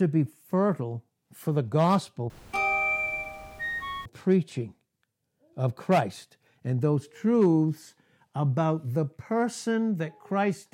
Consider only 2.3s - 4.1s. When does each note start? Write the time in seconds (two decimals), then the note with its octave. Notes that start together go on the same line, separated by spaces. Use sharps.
2.54 G4 D#5 D7
3.60 A#6
3.81 C#6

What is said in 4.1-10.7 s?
preaching of Christ? and those truths about the person that Christ